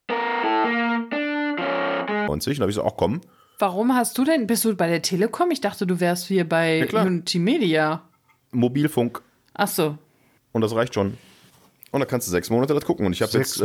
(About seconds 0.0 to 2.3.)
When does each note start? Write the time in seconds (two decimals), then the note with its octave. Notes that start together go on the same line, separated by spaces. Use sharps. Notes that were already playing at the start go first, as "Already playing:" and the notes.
0.10 B3 A#4
0.44 E4 A4
0.64 A#3
1.13 D4
1.58 F3 C#4
2.09 G#3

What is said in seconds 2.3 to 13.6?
Und da habe ich so, ach komm, Warum hast du denn, bist du bei der Telekom? Ich dachte, du wärst hier bei Ja, klar. Unity Media. Mobilfunk Ach so. und das reicht schon. Und dann kannst du sechs Monate das gucken. Und ich habe Sechs jetzt.